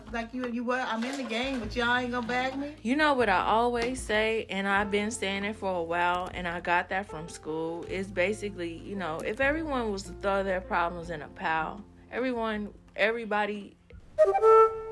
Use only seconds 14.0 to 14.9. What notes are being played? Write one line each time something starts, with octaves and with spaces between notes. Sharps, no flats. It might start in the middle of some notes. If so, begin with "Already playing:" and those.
D#5
G4
G5
A4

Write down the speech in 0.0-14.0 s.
like you you what i'm in the game but y'all ain't gonna bag me? You know what I always say, and I've been saying it for a while, and I got that from school, is basically, you know, if everyone was to throw their problems in a pile, everyone, everybody,